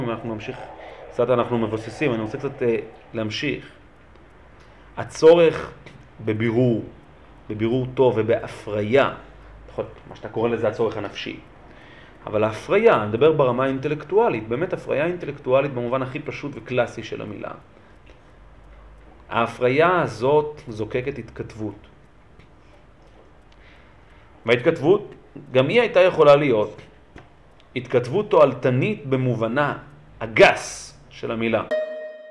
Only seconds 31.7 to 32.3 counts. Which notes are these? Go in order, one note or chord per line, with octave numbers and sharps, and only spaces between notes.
D#5